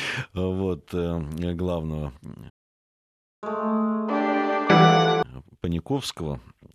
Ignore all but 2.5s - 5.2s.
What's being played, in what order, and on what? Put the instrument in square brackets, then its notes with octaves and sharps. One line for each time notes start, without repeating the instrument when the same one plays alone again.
[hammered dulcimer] G#3 A3
[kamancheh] D4 G4
[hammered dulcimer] D3 F3 [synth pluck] E3 G3 [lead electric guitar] F#5 [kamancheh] D6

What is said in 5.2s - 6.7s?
Паниковского.